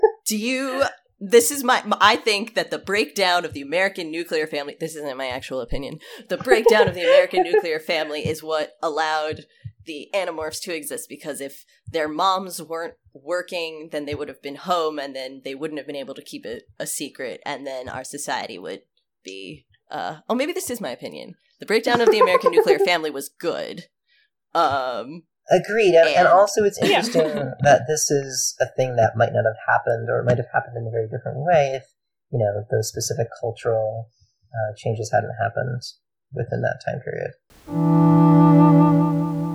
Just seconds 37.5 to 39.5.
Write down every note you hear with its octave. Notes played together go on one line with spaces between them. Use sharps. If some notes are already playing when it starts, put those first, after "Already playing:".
E3 D4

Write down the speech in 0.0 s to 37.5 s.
Do you? This is my. I think that the breakdown of the American nuclear family. This isn't my actual opinion. The breakdown of the American nuclear family is what allowed the Animorphs to exist. Because if their moms weren't working, then they would have been home, and then they wouldn't have been able to keep it a secret, and then our society would be. Uh, oh, maybe this is my opinion. The breakdown of the American nuclear family was good. Um, Agreed, and, and And- also it's Yeah. interesting that this is a thing that might not have happened, or might have happened in a very different way if you know those specific cultural uh, changes hadn't happened within that time period.